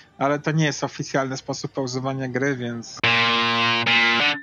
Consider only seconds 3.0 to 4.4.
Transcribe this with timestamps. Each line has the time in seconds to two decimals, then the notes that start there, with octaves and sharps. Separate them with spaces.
3.04 A#2
3.87 A#2
4.21 D3